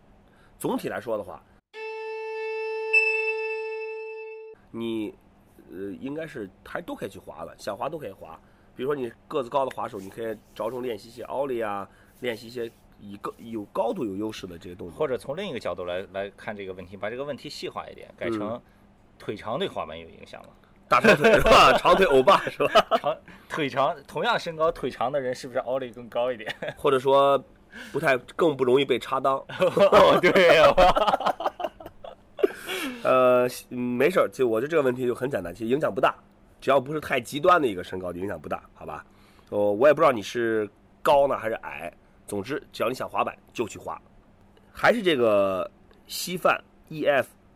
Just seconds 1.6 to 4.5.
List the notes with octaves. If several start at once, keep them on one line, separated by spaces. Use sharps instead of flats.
A4
E7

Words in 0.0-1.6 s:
总体来说的话，